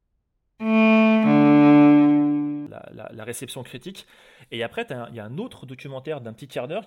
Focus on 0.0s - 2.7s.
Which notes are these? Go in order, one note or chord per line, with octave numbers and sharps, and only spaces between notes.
A3
D3